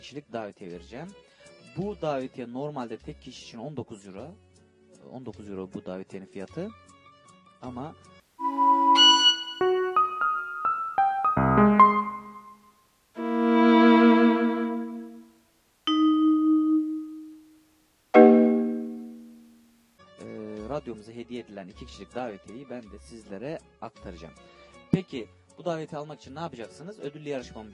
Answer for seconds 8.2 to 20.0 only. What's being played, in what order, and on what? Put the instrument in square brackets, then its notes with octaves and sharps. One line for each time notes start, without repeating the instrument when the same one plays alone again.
[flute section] C#4 E4 B5
[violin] F#6
[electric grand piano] F#4
D#6
F6
E6
G5
D#6
C2
G#3
C6
[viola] A#3 E4
[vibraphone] D#4
[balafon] A#3 D#4 G4 B4 D#5 F#5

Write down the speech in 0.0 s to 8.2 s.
kişilik davetiye vereceğim. Bu davetiye normalde tek kişi için 19 euro. 19 euro bu davetiyenin fiyatı. Ama